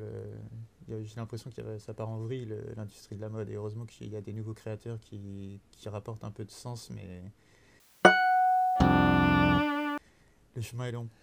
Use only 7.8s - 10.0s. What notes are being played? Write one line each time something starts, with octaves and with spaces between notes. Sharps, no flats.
F#5
C2 F2 D4